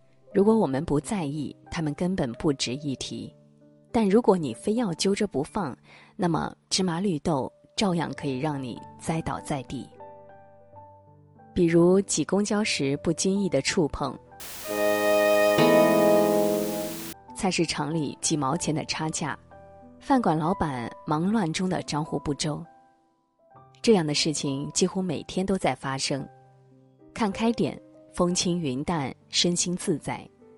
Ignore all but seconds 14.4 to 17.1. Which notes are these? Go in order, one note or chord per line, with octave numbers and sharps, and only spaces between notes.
G#2 D#5
E3 G#3 A3 B3